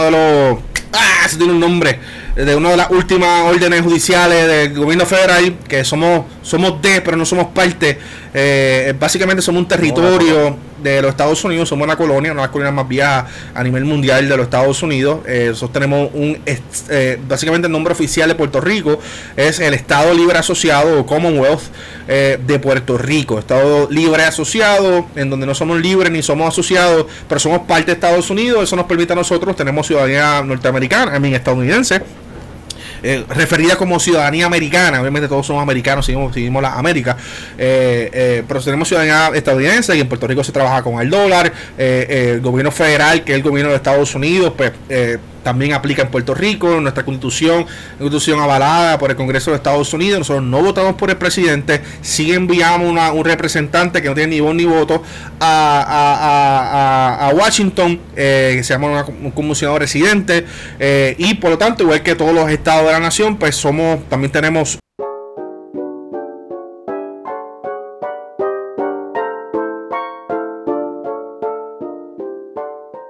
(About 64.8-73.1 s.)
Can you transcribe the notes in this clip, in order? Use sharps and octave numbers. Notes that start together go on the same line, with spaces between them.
G#4 C#5 F5 A5
D#4 F#4 A#4 D#5 G5
D4 F#4 B4
C#4 F4 A4 D5 G5
F4 A4 C#5 F#5
D4 G4 B4 E5 G#5
A4 C#5 F#5 A5 C6
G#4 C#5 F#5
A#4 D5 F#5 B5
G4 C5 D#5
D4 G4 A#4 C#5 F#5
A4 C5 F5 A#5
E4 A4 C5
C5 F5 A#5 C#6
E4 A4 C5 F5
D4 F4 A4 D5
A4 C#5 F5
A4 D5 F5
D4 F4 A#4 D#5
E4 G4 C5
A4 D5 F#5 A5 C6
C5 A#5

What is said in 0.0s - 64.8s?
de los... Ah, se tiene un nombre de una de las últimas órdenes judiciales del gobierno federal, que somos, somos de, pero no somos parte. Eh, básicamente somos un territorio de los Estados Unidos, somos una colonia, una de las colonias más viejas a nivel mundial de los Estados Unidos. Eh, nosotros tenemos un, eh, básicamente el nombre oficial de Puerto Rico es el Estado Libre Asociado o Commonwealth de Puerto Rico. Estado Libre Asociado, en donde no somos libres ni somos asociados, pero somos parte de Estados Unidos. Eso nos permite a nosotros, tenemos ciudadanía norteamericana, a mí estadounidense. Eh, referida como ciudadanía americana. Obviamente todos somos americanos, seguimos, seguimos la América. Eh, eh, pero tenemos ciudadanía estadounidense y en Puerto Rico se trabaja con el dólar. el gobierno federal, que es el gobierno de Estados Unidos, pues también aplica en Puerto Rico, nuestra constitución, constitución avalada por el Congreso de Estados Unidos, nosotros no votamos por el presidente, sí enviamos un representante que no tiene ni voz ni voto a, Washington, eh, que se llama un comisionado residente, eh, y por lo tanto, igual que todos los estados de la nación, pues somos, también tenemos,